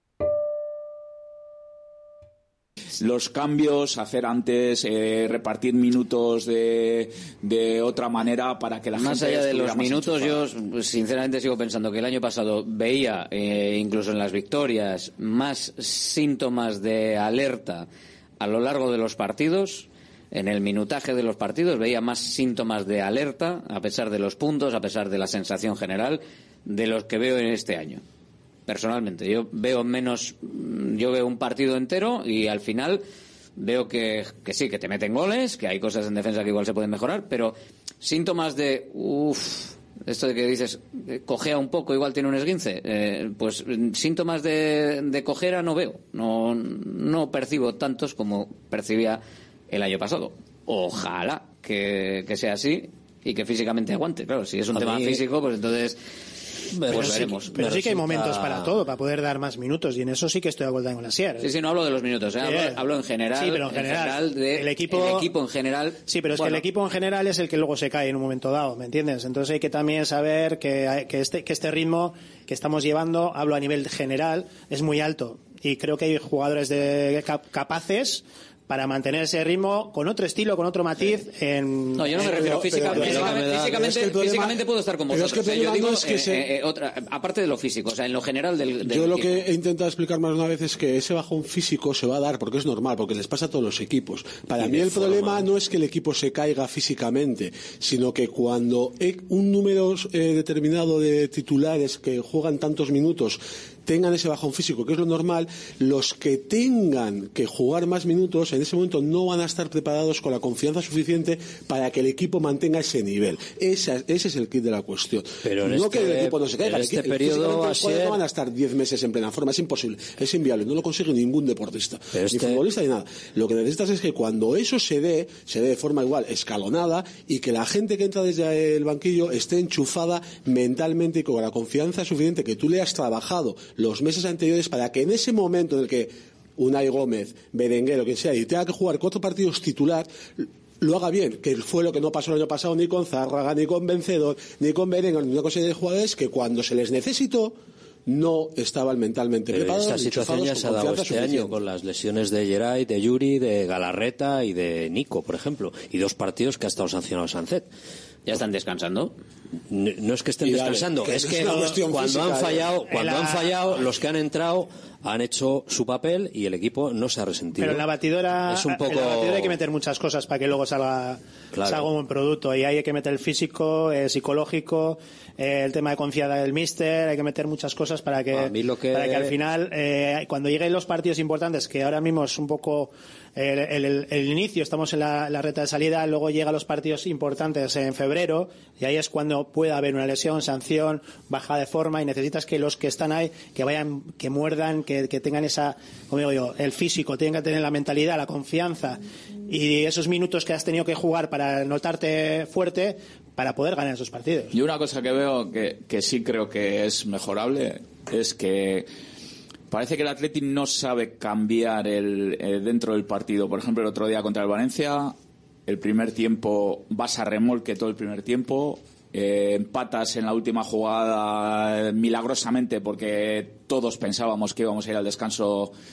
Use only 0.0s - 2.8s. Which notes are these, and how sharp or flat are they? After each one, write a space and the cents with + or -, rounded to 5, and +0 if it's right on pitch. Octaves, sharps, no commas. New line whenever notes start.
D5 +15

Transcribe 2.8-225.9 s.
los cambios hacer antes, eh, repartir minutos de, de otra manera para que la más gente allá de los minutos, yo sinceramente sigo pensando que el año pasado veía eh, incluso en las victorias más síntomas de alerta a lo largo de los partidos en el minutaje de los partidos veía más síntomas de alerta, a pesar de los puntos, a pesar de la sensación general, de los que veo en este año. Personalmente, yo veo menos, yo veo un partido entero y al final veo que, que sí, que te meten goles, que hay cosas en defensa que igual se pueden mejorar, pero síntomas de, uff, esto de que dices, cojea un poco, igual tiene un esguince, eh, pues síntomas de, de cojera no veo, no, no percibo tantos como percibía el año pasado. Ojalá que, que sea así y que físicamente aguante. Claro, si es un a tema mí... físico, pues entonces pero pues veremos. Sí, pero sí que hay momentos para todo, para poder dar más minutos, y en eso sí que estoy de acuerdo con la Sierra. Sí, sí, no hablo de los minutos, ¿eh? hablo, hablo, en general. Sí, pero en general. En general de el, equipo, el equipo en general. Sí, pero es bueno. que el equipo en general es el que luego se cae en un momento dado, ¿me entiendes? Entonces hay que también saber que, que, este, que este ritmo que estamos llevando, hablo a nivel general, es muy alto. Y creo que hay jugadores de, capaces para mantener ese ritmo con otro estilo, con otro matiz. En, no, yo no me refiero físicamente. Físicamente, es puedo estar con vosotros. Es que o sea, yo digo, es que eh, se... eh, otra, aparte de lo físico, o sea, en lo general del. del yo lo equipo. que he intentado explicar más una vez es que ese bajón físico se va a dar porque es normal, porque les pasa a todos los equipos. Para y mí el forma. problema no es que el equipo se caiga físicamente, sino que cuando un número eh, determinado de titulares que juegan tantos minutos tengan ese bajón físico, que es lo normal, los que tengan que jugar más minutos en ese momento no van a estar preparados con la confianza suficiente para que el equipo mantenga ese nivel. Ese, ese es el kit de la cuestión. Pero no este, que el equipo no se caiga. Este periodo los ser... no van a estar 10 meses en plena forma, es imposible, es inviable, no lo consigue ningún deportista, Pero ni este... futbolista ni nada. Lo que necesitas es que cuando eso se dé, se dé de forma igual, escalonada, y que la gente que entra desde el banquillo esté enchufada mentalmente y con la confianza suficiente que tú le has trabajado los meses anteriores para que en ese momento en el que Unai Gómez, Berenguer o quien sea, y tenga que jugar cuatro partidos titular, lo haga bien, que fue lo que no pasó el año pasado ni con Zárraga, ni con Vencedor, ni con Berenguer, ni una cosa de jugadores que cuando se les necesitó, no estaban mentalmente Pero preparados. esta situación ya se ha dado este año con las lesiones de Geray, de Yuri, de Galarreta y de Nico, por ejemplo. Y dos partidos que ha estado sancionado Sánchez. ¿Ya están descansando? No, no es que estén Y dale, descansando, que es es que cuando física, han fallado, cuando la- han fallado, los que han entrado han hecho su papel y el equipo no se ha resentido. Pero en la batidora, es un poco en la batidora hay que meter muchas cosas para que luego salga, Claro. salga un buen producto. Y ahí hay que meter el físico, el psicológico, eh, el tema de confianza del míster, hay que meter muchas cosas para que, para que al final, eh, cuando lleguen los partidos importantes, que ahora mismo es un poco el, el- el- el inicio, estamos en la, la reta de salida, luego llegan los partidos importantes en febrero, y ahí es cuando puede haber una lesión, sanción, baja de forma, y necesitas que los que están ahí, que vayan, que muerdan, que, que tengan esa, como digo yo, el físico, tengan que tener la mentalidad, la confianza, y esos minutos que has tenido que jugar para notarte fuerte, para poder ganar esos partidos. Y una cosa que veo que, que sí creo que es mejorable es que parece que el Atleti no sabe cambiar el, eh, dentro del partido. Por ejemplo, el otro día contra el Valencia, el primer tiempo vas a remolque todo el primer tiempo. Eh, empatas en la última jugada eh, milagrosamente porque todos pensábamos que íbamos a ir al descanso